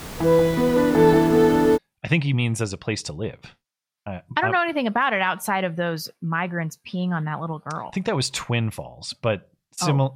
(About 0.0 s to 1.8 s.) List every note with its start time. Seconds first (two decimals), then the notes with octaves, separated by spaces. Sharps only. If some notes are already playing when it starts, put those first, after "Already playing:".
0.20 E3 B4
0.39 E3
0.57 B3
0.76 D4
0.95 E3 A4
1.13 E3
1.32 B3 A4
1.49 D4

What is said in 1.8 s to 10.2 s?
I think he means as a place to live. I don't know anything about it outside of those migrants peeing on that little girl. I think that was Twin Falls, but similar